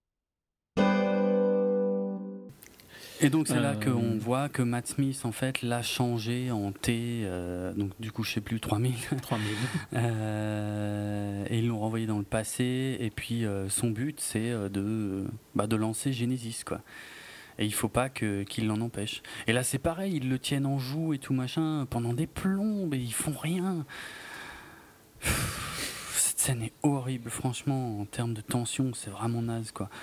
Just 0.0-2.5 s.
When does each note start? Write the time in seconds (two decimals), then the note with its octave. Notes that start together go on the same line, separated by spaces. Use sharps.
0.77 G3 B3 D4 B4 C5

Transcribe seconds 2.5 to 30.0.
Et donc c'est là euh, qu'on voit que Matt Smith en fait l'a changé en T, euh, donc du coup je sais plus 3000. 3000. euh, et ils l'ont renvoyé dans le passé et puis son but c'est de, bah, de lancer Genesis quoi. Et il faut pas que qu'il l'en empêche. Et là c'est pareil, ils le tiennent en joue et tout machin pendant des plombes et ils font rien cette scène est horrible, franchement, en termes de tension, c'est vraiment naze, quoi.